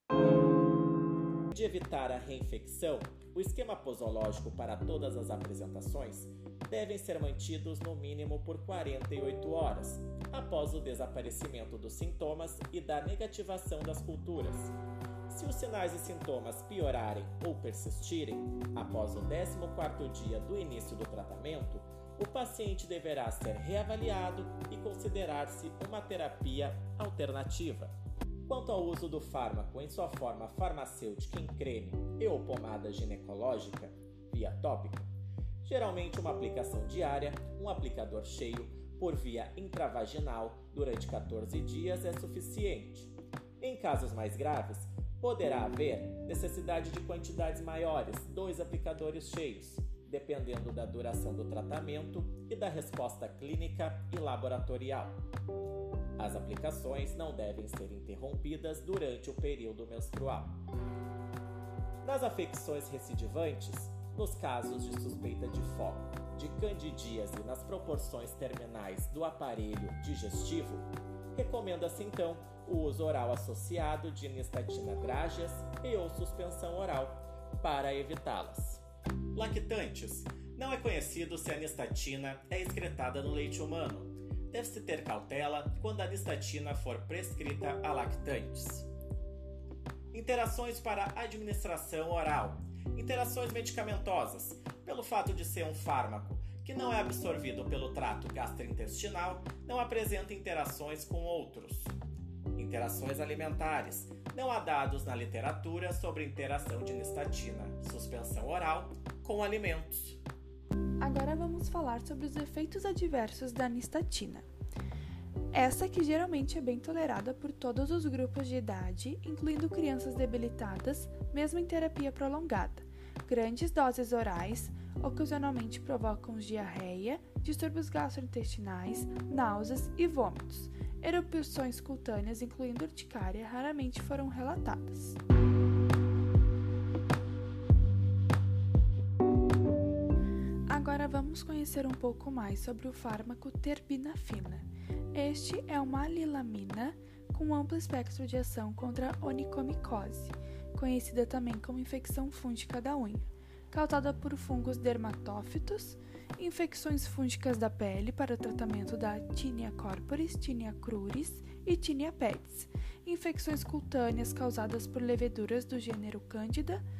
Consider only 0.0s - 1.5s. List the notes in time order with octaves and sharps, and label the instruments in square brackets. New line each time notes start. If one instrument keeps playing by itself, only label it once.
[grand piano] D2 C#3 E3 C5